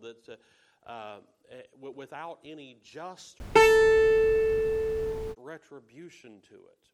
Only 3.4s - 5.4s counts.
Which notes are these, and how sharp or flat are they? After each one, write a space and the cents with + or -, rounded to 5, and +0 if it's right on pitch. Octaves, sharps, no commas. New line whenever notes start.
A4 +5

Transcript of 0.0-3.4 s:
that's, uh, uh, eh, without any just